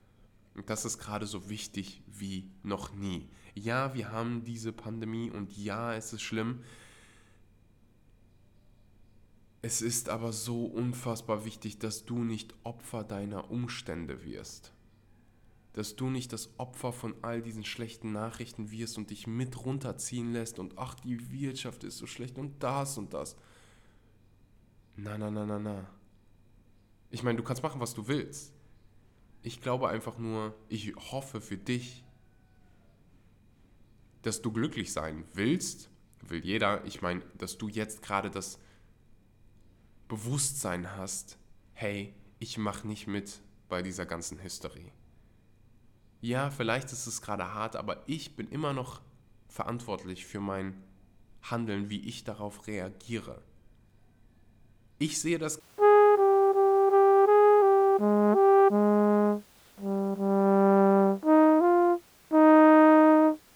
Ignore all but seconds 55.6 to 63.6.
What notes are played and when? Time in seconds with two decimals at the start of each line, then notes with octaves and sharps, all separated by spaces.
55.81 G#4
56.17 G4
56.54 G4
56.90 G4
57.27 G#4
57.62 G4
57.99 G#3
58.34 G4
58.71 G#3
59.80 G3
60.16 G3
61.25 D#4
61.61 F4
62.33 D#4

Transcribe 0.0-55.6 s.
Und das ist gerade so wichtig wie noch nie. Ja, wir haben diese Pandemie und ja, es ist schlimm. Es ist aber so unfassbar wichtig, dass du nicht Opfer deiner Umstände wirst. Dass du nicht das Opfer von all diesen schlechten Nachrichten wirst und dich mit runterziehen lässt und ach, die Wirtschaft ist so schlecht und das und das. Na, na, na, na, na. Ich meine, du kannst machen, was du willst. Ich glaube einfach nur, ich hoffe für dich, dass du glücklich sein willst. Will jeder. Ich meine, dass du jetzt gerade das Bewusstsein hast, hey, ich mache nicht mit bei dieser ganzen Hysterie. Ja, vielleicht ist es gerade hart, aber ich bin immer noch verantwortlich für mein Handeln, wie ich darauf reagiere. Ich sehe das